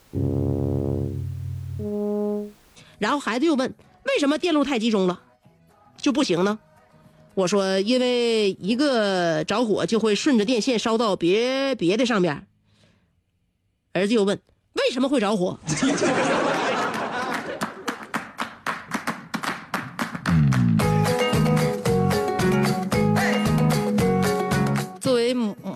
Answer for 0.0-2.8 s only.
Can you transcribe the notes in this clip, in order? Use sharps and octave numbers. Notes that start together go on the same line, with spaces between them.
C#2 F#2 C3
G#3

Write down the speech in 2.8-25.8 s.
然后孩子又问，为什么电路太集中了就不行呢？我说因为一个着火就会顺着电线烧到别别的上边。儿子又问，为什么会着火？作为母，